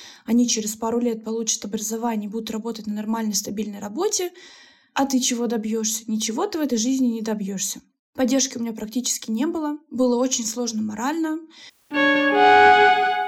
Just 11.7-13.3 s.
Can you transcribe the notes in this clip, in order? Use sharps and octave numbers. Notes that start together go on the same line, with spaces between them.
D4 C#5
G#4 F#5